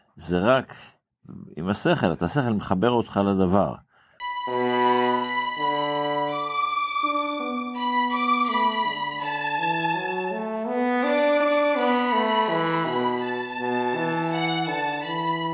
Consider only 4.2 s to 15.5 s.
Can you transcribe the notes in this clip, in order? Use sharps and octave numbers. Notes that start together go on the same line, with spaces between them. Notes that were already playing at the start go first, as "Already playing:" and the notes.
Already playing: B5
B2 B5
B5
D3 B5
B5
D6
D4
B3
B5
D6
A3 B5
D3
D3 A5
E3
F#3
A3
B3
D4 D6
D4
B3 B5
A3
E3
B2 B5
A5
B2
E3
F#5
D3 A5
E3 B5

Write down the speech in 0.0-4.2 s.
זה רק עם השכל, אתה השכל מחבר אותך לדבר,